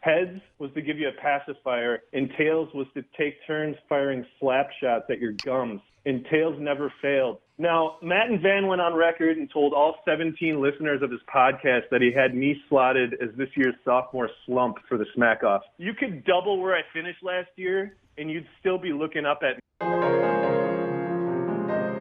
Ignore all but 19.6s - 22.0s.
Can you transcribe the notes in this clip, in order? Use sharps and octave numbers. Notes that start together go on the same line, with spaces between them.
F3 G#4 C5
C5
C#3 A#4 C#5
G#3 G#4 C5
C#3 A#4 C#5
F3
C#3
F3
C3
G#3
C3 C5 D#5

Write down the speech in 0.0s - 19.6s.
Heads was to give you a pacifier, and tails was to take turns firing slap shots at your gums. And tails never failed. Now, Matt and Van went on record and told all 17 listeners of his podcast that he had me slotted as this year's sophomore slump for the smack off. You could double where I finished last year, and you'd still be looking up at